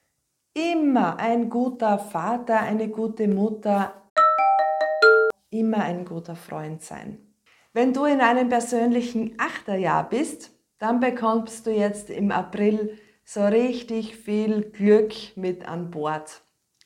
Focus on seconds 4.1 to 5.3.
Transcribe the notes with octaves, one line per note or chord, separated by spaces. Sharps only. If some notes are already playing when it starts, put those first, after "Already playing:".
D#5 E6
G5
D#5
D#5
A4 F6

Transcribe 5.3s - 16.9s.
immer ein guter Freund sein. Wenn du in einem persönlichen Achterjahr bist, dann bekommst du jetzt im April so richtig viel Glück mit an Bord.